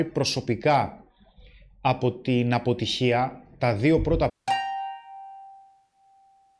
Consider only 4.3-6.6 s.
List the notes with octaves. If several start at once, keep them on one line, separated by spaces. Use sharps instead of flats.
G5 A#5